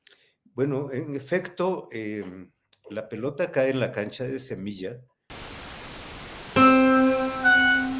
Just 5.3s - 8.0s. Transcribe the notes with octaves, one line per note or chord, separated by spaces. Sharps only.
C4
F#5